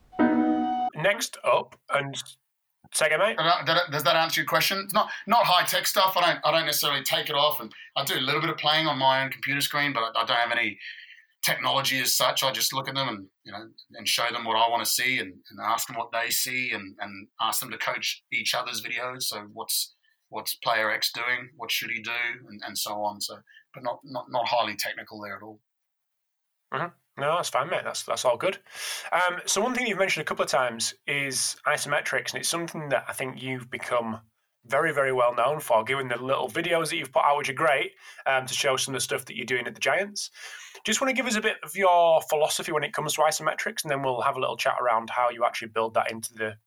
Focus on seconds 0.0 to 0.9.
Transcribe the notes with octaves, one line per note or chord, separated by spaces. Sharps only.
B3 D#4 F#5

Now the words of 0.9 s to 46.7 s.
You? Next up, and Second, mate. Does that answer your question? It's not not high tech stuff. I don't I don't necessarily take it off, and I do a little bit of playing on my own computer screen, but I don't have any technology as such. I just look at them and you know and show them what I want to see, and, and ask them what they see, and, and ask them to coach each other's videos. So what's what's player X doing? What should he do? And, and so on. So, but not not not highly technical there at all. Mm-hmm. No, that's fine, mate. That's that's all good. Um, so one thing you've mentioned a couple of times is isometrics, and it's something that I think you've become very, very well known for, given the little videos that you've put out, which are great um, to show some of the stuff that you're doing at the Giants. Just want to give us a bit of your philosophy when it comes to isometrics, and then we'll have a little chat around how you actually build that into the,